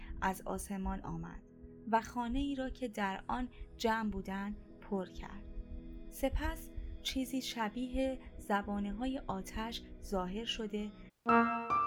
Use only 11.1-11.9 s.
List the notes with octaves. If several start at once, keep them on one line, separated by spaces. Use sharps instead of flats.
A#3 E6
D6